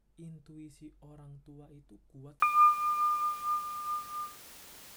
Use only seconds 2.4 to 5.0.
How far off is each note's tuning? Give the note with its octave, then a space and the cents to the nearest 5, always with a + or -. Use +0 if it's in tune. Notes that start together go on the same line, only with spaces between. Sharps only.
D6 +45